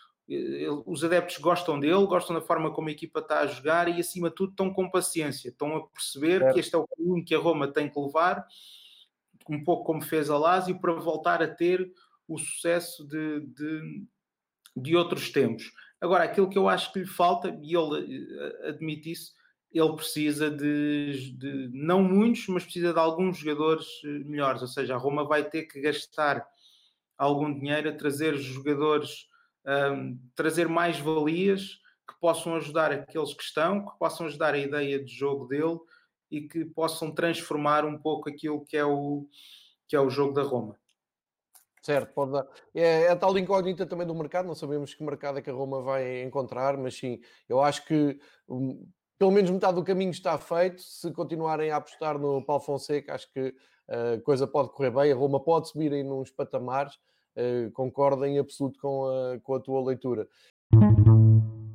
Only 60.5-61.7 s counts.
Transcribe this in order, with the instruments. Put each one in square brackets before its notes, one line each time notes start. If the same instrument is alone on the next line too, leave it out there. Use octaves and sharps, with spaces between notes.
[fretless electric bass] A2
G#3
A2
G#2
A2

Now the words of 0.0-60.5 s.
ele, os adeptos gostam dele, gostam da forma como a equipa está a jogar e acima de tudo estão com paciência, estão a perceber é. que este é o caminho que a Roma tem que levar, um pouco como fez a Lazio, para voltar a ter o sucesso de, de, de outros tempos. Agora, aquilo que eu acho que lhe falta, e ele eh, admite isso, ele precisa de, de, não muitos, mas precisa de alguns jogadores eh, melhores. Ou seja, a Roma vai ter que gastar algum dinheiro a trazer jogadores, um, trazer mais valias que possam ajudar aqueles que estão, que possam ajudar a ideia de jogo dele e que possam transformar um pouco aquilo que é o, que é o jogo da Roma. Certo, pode dar. É, é a tal incógnita também do mercado, não sabemos que mercado é que a Roma vai encontrar, mas sim, eu acho que hum, pelo menos metade do caminho está feito. Se continuarem a apostar no Paulo Fonseca, acho que a uh, coisa pode correr bem. A Roma pode subir aí nos patamares. Uh, concordo em absoluto com a, com a tua leitura.